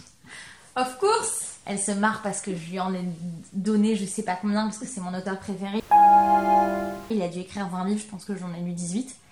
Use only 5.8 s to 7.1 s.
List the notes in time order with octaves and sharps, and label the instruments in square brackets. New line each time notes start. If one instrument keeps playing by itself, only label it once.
[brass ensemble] G3 E4 F4 [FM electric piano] G#5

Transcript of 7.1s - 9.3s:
Il a dû écrire 20 livres, je pense que j'en ai lu 18.